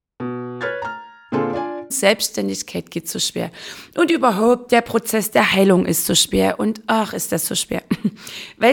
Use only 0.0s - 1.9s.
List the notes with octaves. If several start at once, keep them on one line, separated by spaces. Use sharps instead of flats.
B2
B4 C#5 F6 G#6 A6
A#5 F6
A#2 D3 C4 F4 G#4 A4
D4 F4 D5 G#5